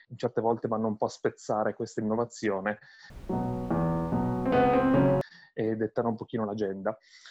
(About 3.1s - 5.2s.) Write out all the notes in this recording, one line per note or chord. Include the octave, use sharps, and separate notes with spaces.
B2 F#3
E2
B2 F#3
C4
C#2 B3
C4
C#3 F#3 C#4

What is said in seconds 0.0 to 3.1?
certe volte vanno un po' a spezzare questa innovazione